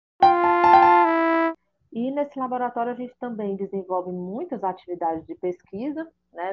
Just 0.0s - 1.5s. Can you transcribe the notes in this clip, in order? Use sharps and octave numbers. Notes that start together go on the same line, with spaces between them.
F4 G5
A5
A5
G5
A5
E4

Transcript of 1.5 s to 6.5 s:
E nesse laboratório a gente também desenvolve muitas atividades de pesquisa, né?